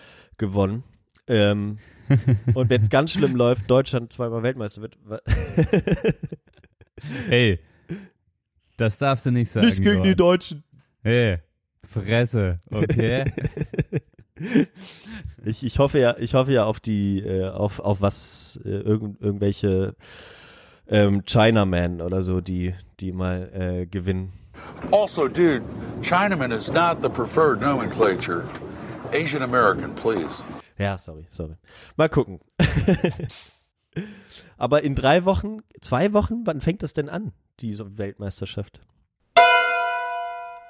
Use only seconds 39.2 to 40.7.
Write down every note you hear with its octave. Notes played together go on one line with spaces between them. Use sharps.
B4 F5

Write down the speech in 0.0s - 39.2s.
gewonnen. Ähm, und wenn es ganz schlimm läuft, Deutschland zweimal Weltmeister wird. Hey, das darfst du nicht sagen. Nicht gegen die Johann. Deutschen. Hey, Fresse, okay? Ich, ich hoffe ja, ich hoffe ja auf die, äh, auf, auf was, äh, irgend, irgendwelche ähm, Chinaman oder so, die, die mal äh, gewinnen. Also, dude, Chinaman is not the preferred nomenclature. Asian American, please. Ja, sorry, sorry. Mal gucken. Aber in drei Wochen, zwei Wochen, wann fängt das denn an, diese Weltmeisterschaft?